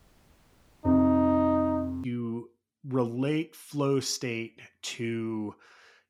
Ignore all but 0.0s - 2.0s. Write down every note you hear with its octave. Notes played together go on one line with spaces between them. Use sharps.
F2 C3 D#4